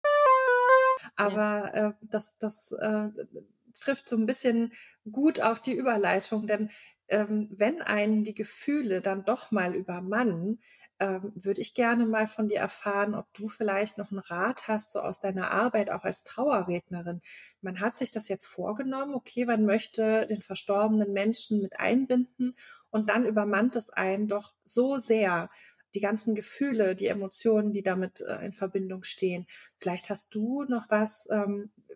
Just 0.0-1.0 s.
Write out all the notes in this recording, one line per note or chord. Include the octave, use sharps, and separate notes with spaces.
D5
C5
B4
C5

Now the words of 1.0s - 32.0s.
Aber ja. äh, das, das äh, trifft so ein bisschen gut auch die Überleitung, denn ähm, wenn einen die Gefühle dann doch mal übermannen, ähm, würde ich gerne mal von dir erfahren, ob du vielleicht noch einen Rat hast, so aus deiner Arbeit auch als Trauerrednerin. Man hat sich das jetzt vorgenommen, okay, man möchte den verstorbenen Menschen mit einbinden und dann übermannt es einen doch so sehr die ganzen Gefühle, die Emotionen, die damit äh, in Verbindung stehen. Vielleicht hast du noch was, ähm,